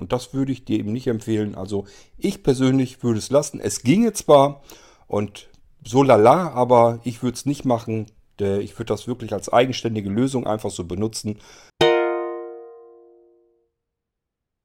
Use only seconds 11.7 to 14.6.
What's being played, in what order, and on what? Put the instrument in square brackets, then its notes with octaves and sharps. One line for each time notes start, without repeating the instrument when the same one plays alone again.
[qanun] F4 A#4 D#5 F#5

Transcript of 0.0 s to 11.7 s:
Und das würde ich dir eben nicht empfehlen. Also ich persönlich würde es lassen. Es ginge zwar und so lala, aber ich würde es nicht machen. Ich würde das wirklich als eigenständige Lösung einfach so benutzen.